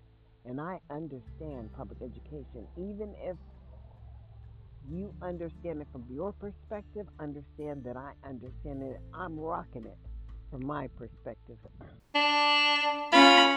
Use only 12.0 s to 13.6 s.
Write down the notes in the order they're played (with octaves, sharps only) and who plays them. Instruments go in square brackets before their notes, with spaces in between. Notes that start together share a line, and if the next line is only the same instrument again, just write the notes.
[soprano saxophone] D4
[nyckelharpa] C#4 B5 [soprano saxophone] F4